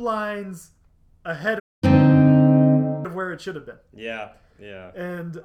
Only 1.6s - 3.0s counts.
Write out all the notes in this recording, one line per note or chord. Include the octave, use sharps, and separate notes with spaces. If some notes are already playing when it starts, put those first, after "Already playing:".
D3 C4 D#4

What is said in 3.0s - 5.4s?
of where it should have been. Yeah. Yeah. and